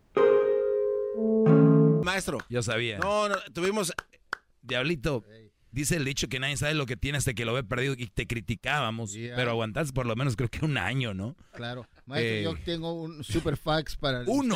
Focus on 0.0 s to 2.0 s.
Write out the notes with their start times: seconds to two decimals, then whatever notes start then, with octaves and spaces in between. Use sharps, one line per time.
0.17 G#4 A#4 C5
1.17 A3
1.46 D#3 F3 C#4